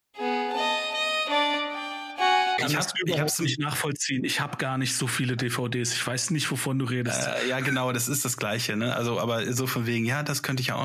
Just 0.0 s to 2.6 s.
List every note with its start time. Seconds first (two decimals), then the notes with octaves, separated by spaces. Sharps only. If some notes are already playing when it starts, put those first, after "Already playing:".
0.16 B3 G#4
0.53 D#5 A5
0.94 D#5
1.29 D4 D5
1.73 G5
2.17 F#4 G#5